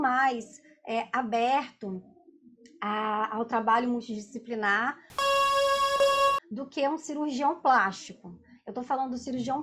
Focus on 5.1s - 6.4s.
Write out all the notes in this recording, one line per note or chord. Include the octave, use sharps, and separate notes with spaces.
C#5
C#5